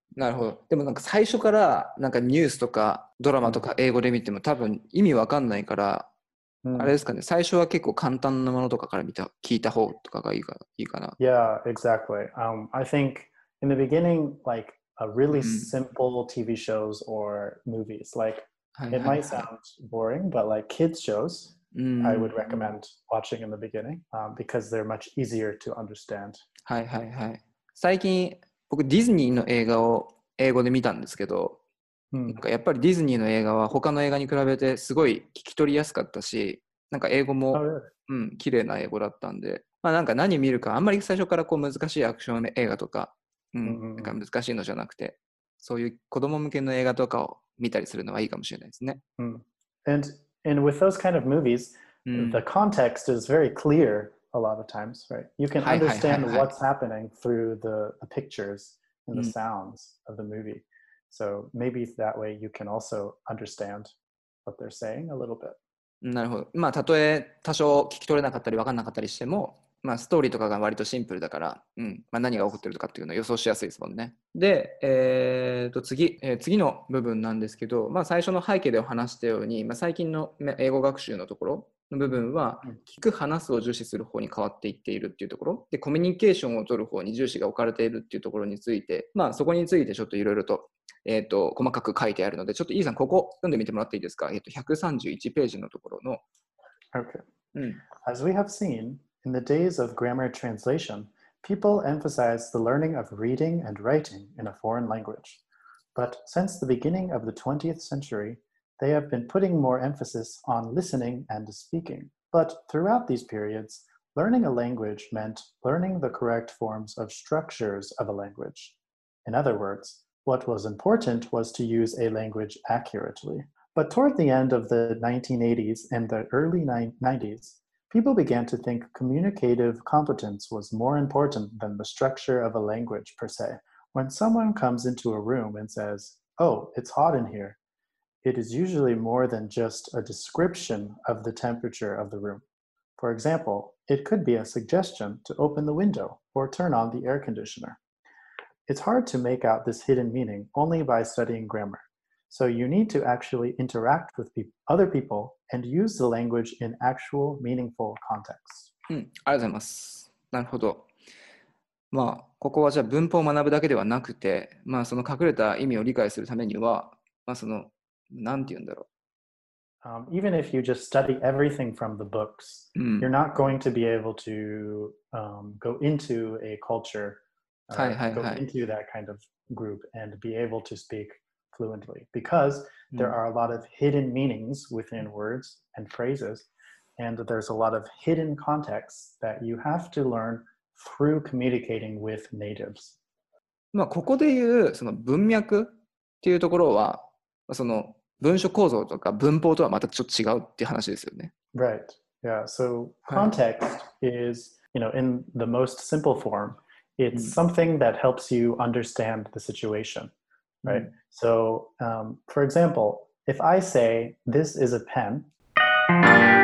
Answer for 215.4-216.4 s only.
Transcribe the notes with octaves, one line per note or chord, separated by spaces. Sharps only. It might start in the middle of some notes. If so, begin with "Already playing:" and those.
D#5 F#5
F3
G2 A#2 D4 F4 A6
G4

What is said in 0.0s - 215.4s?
なるほど。でもなんか最初からなんかニュースとかドラマとか英語で見ても多分意味わかんないから Mm. あれですかね、最初は結構簡単なものとかから見た聞いた方とかがいいかいいかな。Yeah, exactly. Um, I think in the beginning, like a really Mm. simple TV shows or movies, like はい it はい might sound boring, but like kids shows, うん I would recommend watching in the beginning um, because they're much easier to understand. はいはいはい。最近、僕ディズニーの映画を英語で見たんですけど、Hmm. なんかやっぱりディズニーの映画は他の映画に比べてすごい聞き取りやすかったし、なんか英語 Oh, も、really? うん、綺麗な英語だったんで、まあなんか何見るか、あんまり最初からこう難しいアクション映画とか、うん、うんうんうんなんか難しいのじゃなくて、そういう子供向けの映画とかを見たりするのはいいかもしれないですね。Mm. And and with those kind of movies, うん、the context is very clear a lot of times, right? You can understand what's happening through the, the pictures and the Mm. sounds of the movie. So maybe that way you can also understand what they're saying a little bit. なるほど。まあ、たとえ多少聞き取れなかったり分かんなかったりしても、まあ、ストーリーとかが割とシンプルだから、うんまあ、何が起こってるかっていうのを予想しやすいですもんね。で、えー、と次、えー次の部分なんですけど、まあ、最初の背景でお話したように、まあ、最近のね英語学習のところの部分はうん、聞く、話すを重視する方に変わっていっているっていうところ、で、コミュニケーションを取る方に重視が置かれているっていうところについて、まあ、そこについてちょっといろいろと、えー、と細かく書いてあるので、ちょっとイーさん、ここ読んでみてもらっていいですか、えー、と131ページのところの、Okay. うん、As we have seen, in the days of grammar translation, people emphasized the learning of reading and writing in a foreign language. But since the beginning of the 20th century, they have been putting more emphasis on listening and speaking. But throughout these periods, learning a language meant learning the correct forms of structures of a language. In other words, what was important was to use a language accurately. But toward the end of the 1980s and the early 90s, people began to think communicative competence was more important than the structure of a language per se. When someone comes into a room and says, Oh, it's hot in here, it is usually more than just a description of the temperature of the room. For example, it could be a suggestion to open the window or turn on the air conditioner. It's hard to make out this hidden meaning only by studying grammar. So you need to actually interact with peop other people and use the language in actual meaningful context. うん、ありがとうございます。なるほど。まあ、ここはじゃあ文法を学ぶだけではなくて、まあ、その隠れた意味を理解するためには、まあ、その、なんて言うんだろ Um, even if you just study everything from the books, う。うん you're not going to be able to um, go into a culture, uh, Hi, hi, go hi. into that kind of group and be able to speak fluently because there うん are a lot of hidden meanings within words and phrases, and there's a lot of hidden contexts that you have to learn through communicating with natives. まあ、ここで言うその文脈っていうところは、その文書構造とか文法とはまたちょっと違うっていう話ですよね。Right. Yeah. So Hi. context is, you know, in the most simple form, it's Mm. something that helps you understand the situation. Right. So, um, for example, if I say this is a pen,